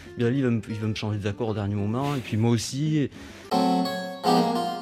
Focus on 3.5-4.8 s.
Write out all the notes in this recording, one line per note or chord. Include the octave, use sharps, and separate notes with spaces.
F#3 A3 C4
C#5
F3 G#3 B3 D#4 G4
A#3
F4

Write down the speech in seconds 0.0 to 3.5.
il va, me, il va me changer des accords au dernier moment et puis moi aussi.